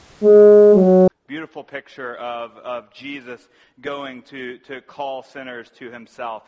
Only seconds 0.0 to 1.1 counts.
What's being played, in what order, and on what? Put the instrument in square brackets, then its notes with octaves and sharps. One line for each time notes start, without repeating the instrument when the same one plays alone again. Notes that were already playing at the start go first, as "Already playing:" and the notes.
[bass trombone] G#3
F#3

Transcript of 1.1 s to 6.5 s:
Beautiful picture of, of Jesus going to, to call sinners to himself.